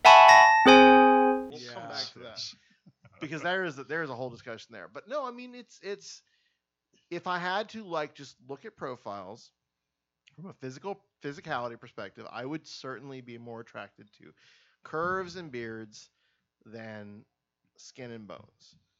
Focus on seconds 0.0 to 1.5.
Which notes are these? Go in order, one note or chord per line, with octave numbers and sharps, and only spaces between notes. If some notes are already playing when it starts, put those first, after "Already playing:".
E5 F#5 G#5 A5 B5 C#6
A5 A#6
C4 G#4 C5 G#5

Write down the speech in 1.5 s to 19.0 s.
We'll come back to that because there is a, there is a whole discussion there. But no, I mean it's it's if I had to like just look at profiles from a physical physicality perspective, I would certainly be more attracted to curves and beards than skin and bones.